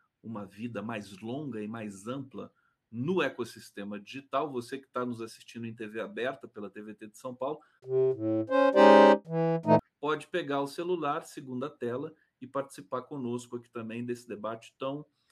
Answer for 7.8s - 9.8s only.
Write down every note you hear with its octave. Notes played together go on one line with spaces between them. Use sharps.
C3
A2
C#4 C5
G#3 C#4 D#4 G4 C5 D5
E3
A#2 E3 A3 D#4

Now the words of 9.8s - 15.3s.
pode pegar o celular, segunda tela, e participar conosco aqui também desse debate tão